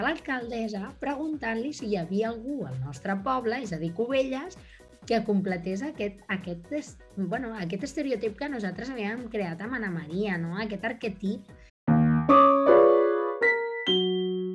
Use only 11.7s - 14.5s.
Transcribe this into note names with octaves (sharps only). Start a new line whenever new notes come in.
D#2
C#4 C#5 D6 D#6
F4 G#4 B4 C#5 D5
A#4 B6
F#3 G7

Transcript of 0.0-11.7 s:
l'alcaldessa preguntant-li si hi havia algú al nostre poble, és a dir, Cubelles, que completés aquest, aquest, es- bueno, aquest estereotip que nosaltres havíem creat amb Ana Maria, no? aquest arquetip